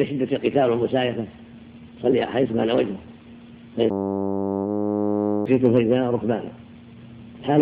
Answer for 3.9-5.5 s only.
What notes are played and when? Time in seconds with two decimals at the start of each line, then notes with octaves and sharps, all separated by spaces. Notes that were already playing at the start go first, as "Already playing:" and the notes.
Already playing: G2
4.66 G#2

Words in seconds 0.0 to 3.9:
شدة القتال والمسايفة. صلي حيث كان وجهه. فإن